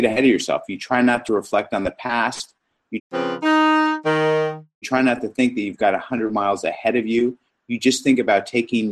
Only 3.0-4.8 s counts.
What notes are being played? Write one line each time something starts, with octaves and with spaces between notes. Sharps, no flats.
C#3 F3 C4 B4
D#4
D#3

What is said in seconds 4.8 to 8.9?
try not to think that you've got 100 miles ahead of you. You just think about taking